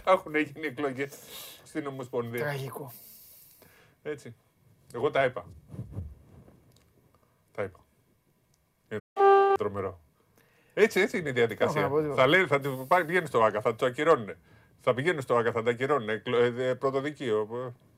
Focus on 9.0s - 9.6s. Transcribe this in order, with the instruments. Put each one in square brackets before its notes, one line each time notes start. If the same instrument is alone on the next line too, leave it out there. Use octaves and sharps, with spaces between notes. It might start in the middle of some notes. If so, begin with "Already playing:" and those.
[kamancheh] G4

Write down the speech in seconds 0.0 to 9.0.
θα έχουν γίνει εκλογές στην Ομοσπονδία. Τραγικό. Έτσι. Εγώ τα είπα. Τα είπα. Είναι